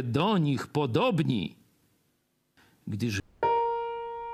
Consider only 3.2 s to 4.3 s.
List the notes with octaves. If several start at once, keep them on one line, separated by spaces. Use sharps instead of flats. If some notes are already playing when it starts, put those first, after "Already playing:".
A#4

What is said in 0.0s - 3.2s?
do nich podobni, gdyż